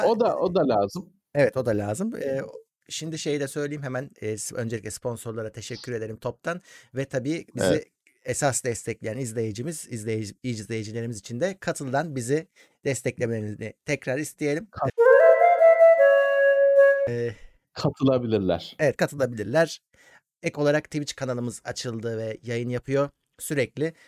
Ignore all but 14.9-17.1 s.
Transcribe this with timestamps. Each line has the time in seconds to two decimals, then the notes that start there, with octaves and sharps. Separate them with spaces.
14.98 A#4
15.06 C5
15.13 C#5
15.20 E5
15.40 F5
15.59 E5
15.79 E5
15.98 C#5
16.76 C#5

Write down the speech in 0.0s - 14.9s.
O da o da lazım. evet o da lazım. Ee, şimdi şeyi de söyleyeyim hemen e, öncelikle sponsorlara teşekkür ederim toptan ve tabii bizi Evet. esas destekleyen izleyicimiz, izleyici, izleyicilerimiz için de katıldan bizi desteklemenizi tekrar isteyelim. Kat-